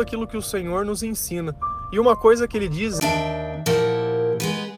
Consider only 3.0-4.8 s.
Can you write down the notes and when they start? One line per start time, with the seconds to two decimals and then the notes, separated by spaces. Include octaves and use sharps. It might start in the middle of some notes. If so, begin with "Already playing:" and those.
3.01 D#2 D4 E5 G5
3.66 A#2 F3 E4 G4 A#4 F#5
4.40 G#3 B3 B4